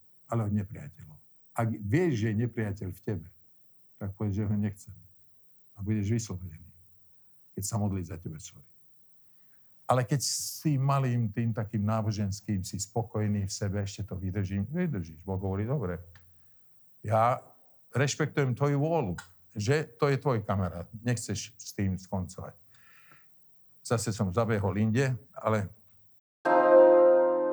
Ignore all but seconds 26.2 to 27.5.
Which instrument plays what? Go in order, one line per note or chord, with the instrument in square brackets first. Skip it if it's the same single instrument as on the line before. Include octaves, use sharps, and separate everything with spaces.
[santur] F3 C4 D#4 F5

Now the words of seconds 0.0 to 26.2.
ale od nepriateľov. Ak vieš, že je nepriateľ v tebe, tak povieš, že ho nechcem. A budeš vyslobodený, keď sa modlí za tebe človek. Ale keď si malým, tým takým náboženským, si spokojný v sebe, ešte to vydržím, vydržíš. Boh hovorí, dobre. Ja rešpektujem tvoju vôľu, že to je tvoj kamarát. Nechceš s tým skoncovať. Zase som zabehol inde, ale